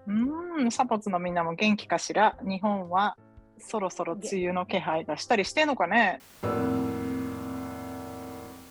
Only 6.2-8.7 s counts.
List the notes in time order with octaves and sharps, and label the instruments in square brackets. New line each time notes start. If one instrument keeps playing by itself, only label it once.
[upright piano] G#1 F2 A2 A#3 B4 E6